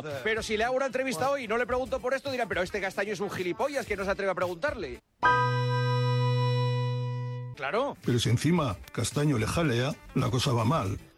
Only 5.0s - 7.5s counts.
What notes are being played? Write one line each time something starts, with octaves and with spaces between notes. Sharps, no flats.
B2 B4 B5 D#6 G6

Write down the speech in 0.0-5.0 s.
entonces. Pero si le hago una entrevista hoy y no le pregunto por esto, dirán, pero este castaño es un gilipollas que no se atreve a preguntarle.